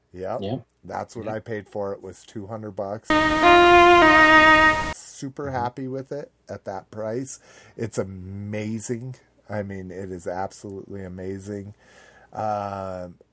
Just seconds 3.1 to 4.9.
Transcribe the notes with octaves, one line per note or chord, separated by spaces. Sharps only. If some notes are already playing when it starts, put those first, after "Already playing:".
Already playing: D#4
F4
D#4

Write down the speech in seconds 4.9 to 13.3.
Super mm-hmm. happy with it at that price. It's amazing. I mean, it is absolutely amazing. Um,